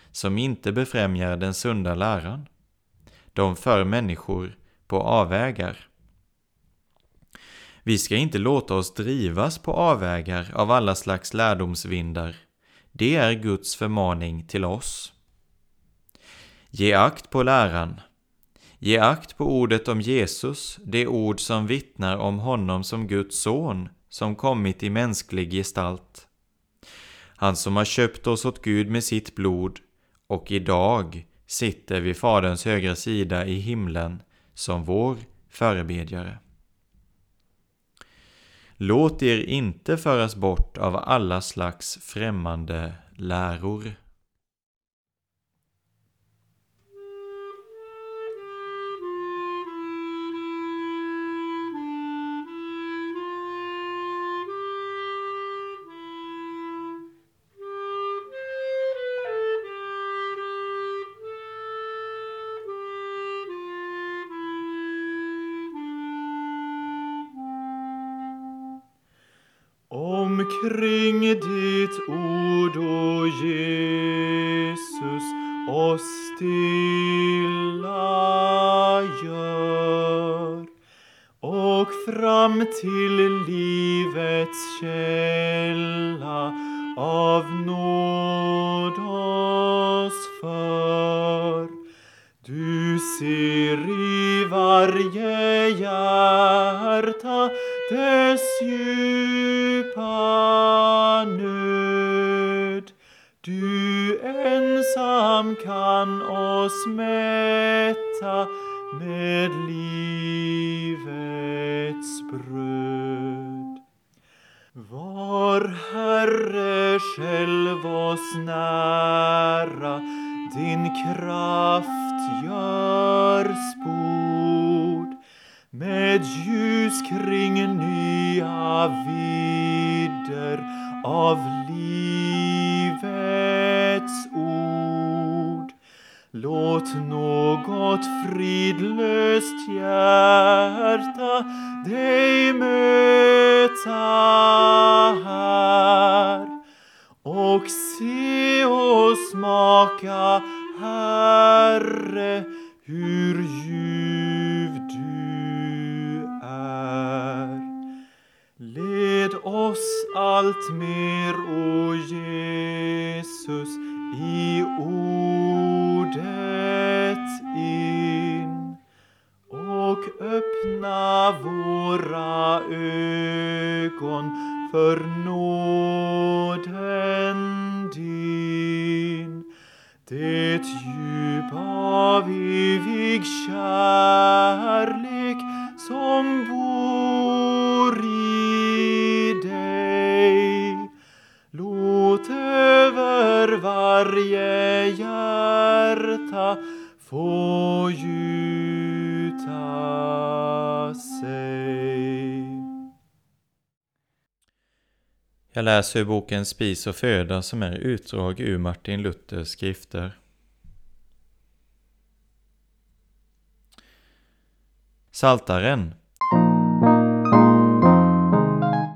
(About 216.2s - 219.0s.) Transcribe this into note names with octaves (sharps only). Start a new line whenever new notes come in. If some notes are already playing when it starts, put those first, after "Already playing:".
C6
A#2 F3 A#3 D#4 A#5
A#2 A#3 D#4
D#6
A#2 G#3 D#4 C6
F2 F3 C4 D#4 C6
C3 D#3 G#3 D#4
F5
G#5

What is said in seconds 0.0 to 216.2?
som inte befrämjar den sunda läran. De för människor på avvägar. Vi ska inte låta oss drivas på avvägar av alla slags lärdomsvindar. Det är Guds förmaning till oss. Ge akt på läran. Ge akt på ordet om Jesus, det ord som vittnar om honom som Guds son, som kommit i mänsklig gestalt. Han som har köpt oss åt Gud med sitt blod och idag sitter vid Faderns högra sida i himlen som vår förebedjare. Låt er inte föras bort av alla slags främmande läror. Kring ditt ord, o Jesus, oss stilla gör och fram till livets källa av nåd oss för. Du ser i varje hjärta oss mätta med livets bröd. Var Herre själv oss nära, din kraft gör spord med ljus kring nya vidder av livets ord. Låt något fridlöst hjärta dig möta här och se och smaka, Herre, hur ljuv du är. Led oss allt mer, o Jesus, Vader. Jag läser ur boken Spis och föda som är utdrag ur Martin Luthers skrifter. Saltaren